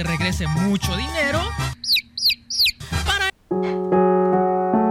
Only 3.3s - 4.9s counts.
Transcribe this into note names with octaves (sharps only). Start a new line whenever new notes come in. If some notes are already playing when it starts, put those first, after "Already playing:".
F#3 G#4
F#3 G#4
F#3 F#4
A3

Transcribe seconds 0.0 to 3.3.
regrese mucho dinero? Para